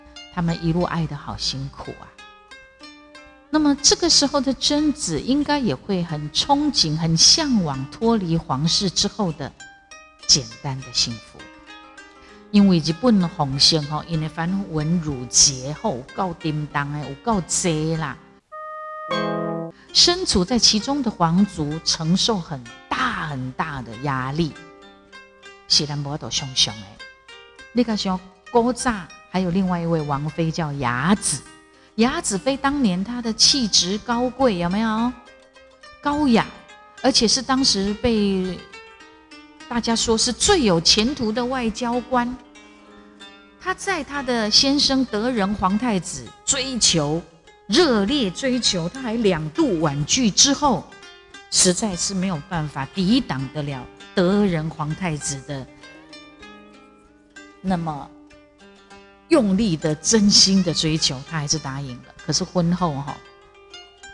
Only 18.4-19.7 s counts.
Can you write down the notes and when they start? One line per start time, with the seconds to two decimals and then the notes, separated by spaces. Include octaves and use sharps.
18.53 D#5
19.11 E3 G#3 C5 C#6